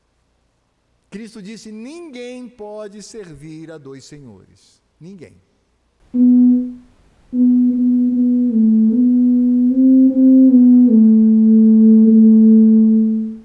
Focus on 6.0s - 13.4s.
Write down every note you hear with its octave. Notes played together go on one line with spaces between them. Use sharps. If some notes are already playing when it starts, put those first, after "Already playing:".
B3
B3
B3
B3
A3
B3
C4
C4
B3
A3
A3